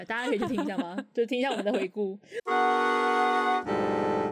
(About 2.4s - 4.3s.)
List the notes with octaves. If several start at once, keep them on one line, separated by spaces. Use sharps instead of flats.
B3 D4 F#4 G#4 A#4 F#5
D2 G#2 B2 F3 G3 A4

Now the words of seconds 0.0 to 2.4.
大家可以去听一下吗？就听一下我们的回顾，